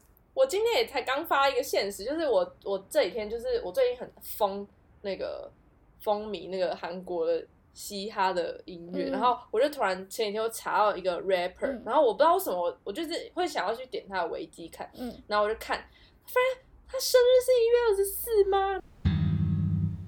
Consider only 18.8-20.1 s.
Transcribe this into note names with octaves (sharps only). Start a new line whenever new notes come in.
E2 G2 D#3 F#3